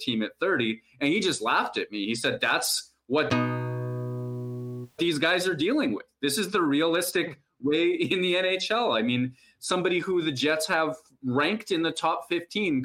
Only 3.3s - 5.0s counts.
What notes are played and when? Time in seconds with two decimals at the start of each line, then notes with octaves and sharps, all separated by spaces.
3.31 B2 D#4